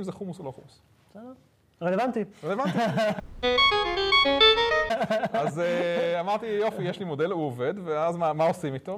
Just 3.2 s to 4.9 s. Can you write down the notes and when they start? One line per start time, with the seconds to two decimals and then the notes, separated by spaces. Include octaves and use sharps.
3.43 B3
3.57 C#6
3.71 G#4
3.85 F4
3.96 G4
4.12 C#6
4.25 C#4
4.40 A4
4.57 A#4
4.71 D#5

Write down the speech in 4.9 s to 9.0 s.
אז אה, אמרתי, יופי, יש לי מודל, הוא עובד, ואז מה, מה עושים איתו?